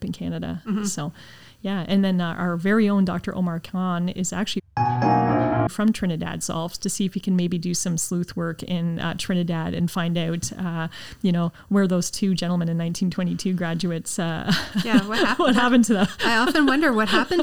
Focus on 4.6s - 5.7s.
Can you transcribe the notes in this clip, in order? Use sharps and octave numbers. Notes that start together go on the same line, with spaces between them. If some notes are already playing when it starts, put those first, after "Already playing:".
B2 G#5
F#3 A#3 D#4 G#5
A#1
A#2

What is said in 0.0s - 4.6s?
in Canada. Mm-hmm. So, yeah, and then uh, our very own Dr. Omar Khan is actually